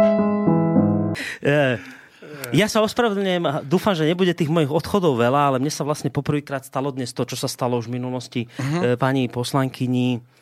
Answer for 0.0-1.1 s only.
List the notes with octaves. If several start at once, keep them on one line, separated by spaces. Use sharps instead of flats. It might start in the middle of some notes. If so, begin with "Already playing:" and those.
Already playing: G#3 E5
G#3
E3
G#2